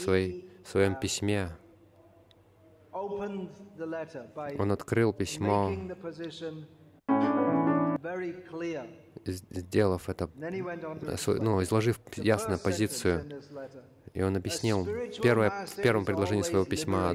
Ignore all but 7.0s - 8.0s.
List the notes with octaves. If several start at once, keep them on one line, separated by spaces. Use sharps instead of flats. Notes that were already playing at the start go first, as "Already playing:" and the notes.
A2 C#4
A2 D4
B3
E3
C#4
E3 D4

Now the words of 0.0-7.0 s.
своей, в своем письме он открыл письмо